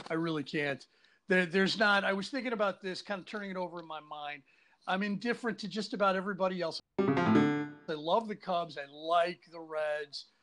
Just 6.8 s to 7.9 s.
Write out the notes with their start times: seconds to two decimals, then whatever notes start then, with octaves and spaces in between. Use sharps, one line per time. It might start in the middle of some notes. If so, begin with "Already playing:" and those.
6.98 G3
7.08 C#3
7.17 F3
7.26 A2
7.35 D3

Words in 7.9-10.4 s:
I love the Cubs. I like the Reds.